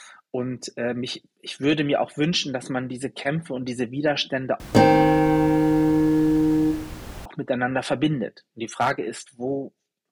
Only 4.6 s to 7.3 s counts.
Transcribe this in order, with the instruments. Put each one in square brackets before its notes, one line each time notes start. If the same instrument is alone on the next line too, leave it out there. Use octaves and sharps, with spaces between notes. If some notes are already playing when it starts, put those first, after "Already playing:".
[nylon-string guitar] D#3 C4